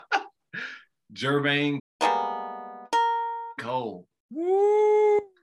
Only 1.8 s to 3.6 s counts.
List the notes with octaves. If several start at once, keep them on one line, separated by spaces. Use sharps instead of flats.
G3 G#3 A#3 B3
A#4